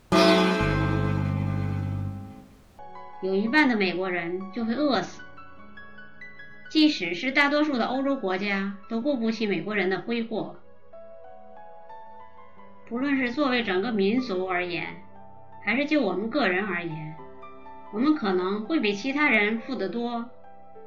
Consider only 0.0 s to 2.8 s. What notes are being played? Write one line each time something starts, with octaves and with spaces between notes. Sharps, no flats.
G#2 F#3 C4
G1